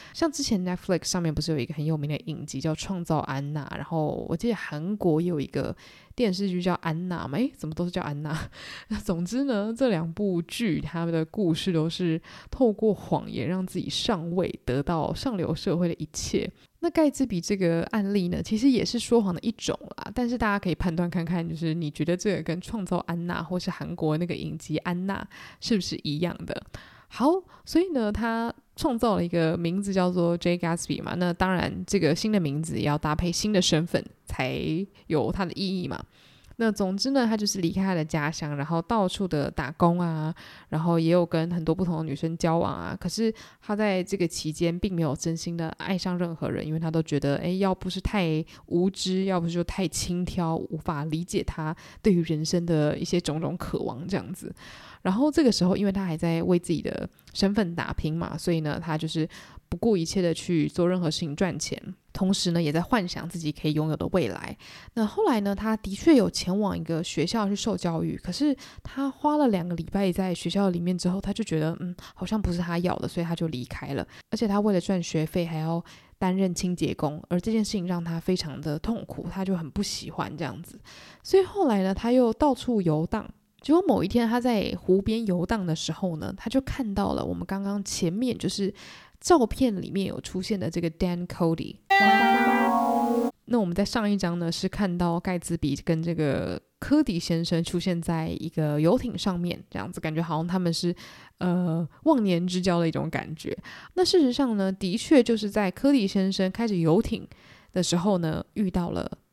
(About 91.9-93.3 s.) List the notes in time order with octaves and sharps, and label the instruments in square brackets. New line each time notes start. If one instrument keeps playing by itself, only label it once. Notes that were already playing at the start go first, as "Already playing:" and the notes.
Already playing: [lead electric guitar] G4
[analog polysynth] G#3
A3
A#3
B3
C#4